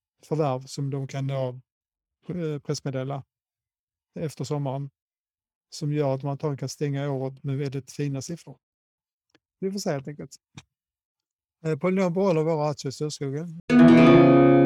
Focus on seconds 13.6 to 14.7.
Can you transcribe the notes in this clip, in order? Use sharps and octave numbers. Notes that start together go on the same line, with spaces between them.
B3
E3
B2
C#3
F3